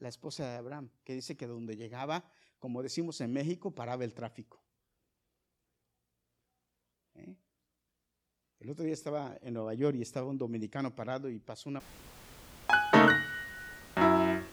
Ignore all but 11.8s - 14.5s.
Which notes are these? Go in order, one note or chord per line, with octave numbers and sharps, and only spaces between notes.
G#5 F#6
C#3 A3 A#3 D#4 A4
F#6 A#6
F#2 E4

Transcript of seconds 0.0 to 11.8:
la esposa de Abraham, que dice que donde llegaba, como decimos en México, paraba el tráfico. ¿Eh? El otro día estaba en Nueva York y estaba un dominicano parado y pasó una